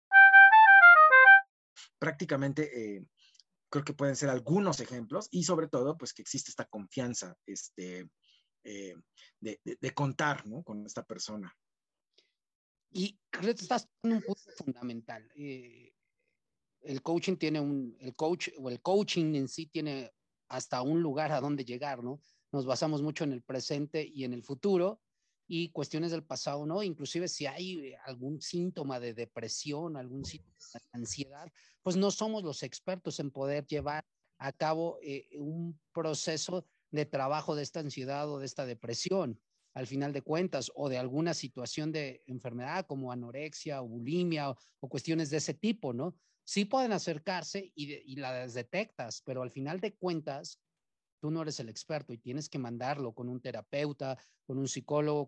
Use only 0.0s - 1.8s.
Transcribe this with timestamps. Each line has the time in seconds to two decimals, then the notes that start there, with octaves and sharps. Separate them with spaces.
0.13 G5
0.32 G5
0.52 A5
0.66 G5
0.81 F5
0.96 D#5
1.11 C5
1.25 G5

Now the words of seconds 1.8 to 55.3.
prácticamente eh, creo que pueden ser algunos ejemplos y sobre todo, pues que existe esta confianza este, eh, de, contar con esta persona. Y creo que estás en un punto fundamental. Eh, el coaching tiene un, el coach o el coaching en sí tiene hasta un lugar a donde llegar, ¿no? Nos basamos mucho en el presente y en el futuro, y cuestiones del pasado, ¿no? Inclusive si hay algún síntoma de depresión, algún síntoma de ansiedad, pues no somos los expertos en poder llevar a cabo eh, un proceso de trabajo de esta ansiedad o de esta depresión, al final de cuentas, o de alguna situación de enfermedad como anorexia o bulimia o, cuestiones de ese tipo, ¿no? Sí pueden acercarse y, y las detectas, pero al final de cuentas, tú no eres el experto y tienes que mandarlo con un terapeuta, con un psicólogo,